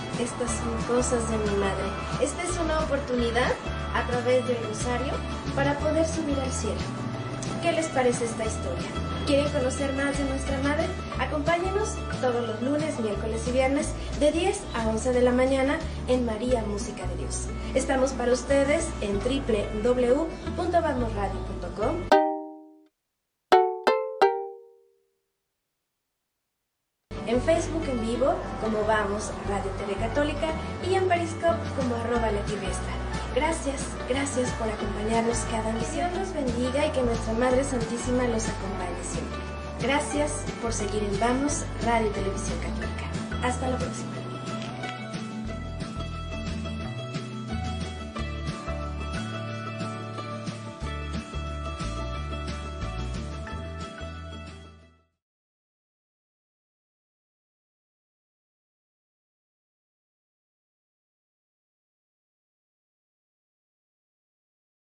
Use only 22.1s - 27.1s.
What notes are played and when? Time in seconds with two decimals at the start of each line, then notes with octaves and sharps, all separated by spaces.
22.12 D#4 G4
23.52 F#4 A4
23.87 A4 C5
24.22 G4 A#4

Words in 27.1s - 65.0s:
en Facebook en vivo como Vamos Radio TV Católica y en Periscope como arroba Gracias, gracias por acompañarnos cada misión. Dios los bendiga y que nuestra Madre Santísima los acompañe siempre. Gracias por seguir en Vamos Radio y Televisión Católica. Hasta la próxima.